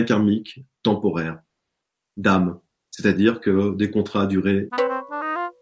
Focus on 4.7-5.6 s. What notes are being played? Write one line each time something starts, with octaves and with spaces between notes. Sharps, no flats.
B3
C4 B4 C#5
C4
D4
D#4
F4